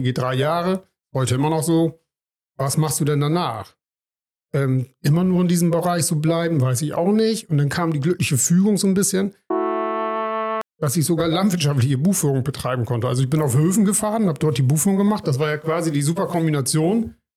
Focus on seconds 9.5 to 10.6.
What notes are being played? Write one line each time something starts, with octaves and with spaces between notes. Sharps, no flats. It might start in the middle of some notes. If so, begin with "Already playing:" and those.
Already playing: A3 E4 F#4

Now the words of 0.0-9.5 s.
geht drei Jahre, heute immer noch so. Was machst du denn danach? Ähm, immer nur in diesem Bereich so bleiben, weiß ich auch nicht. Und dann kam die glückliche Fügung so ein bisschen,